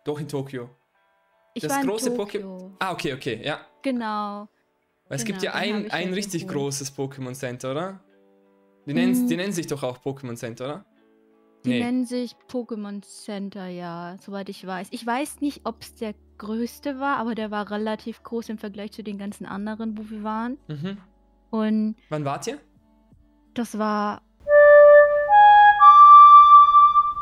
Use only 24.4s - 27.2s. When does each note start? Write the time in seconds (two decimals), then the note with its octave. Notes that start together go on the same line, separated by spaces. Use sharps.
24.47 D5
25.29 G#5
25.79 D6